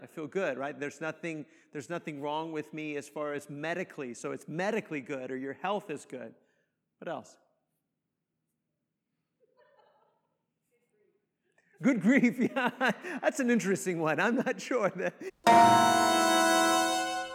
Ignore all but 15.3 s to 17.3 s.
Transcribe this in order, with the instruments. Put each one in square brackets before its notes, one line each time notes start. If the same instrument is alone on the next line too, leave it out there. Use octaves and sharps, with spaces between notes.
[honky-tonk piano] G#2 B2 [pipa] A#3 [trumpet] E4 [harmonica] C5 F#5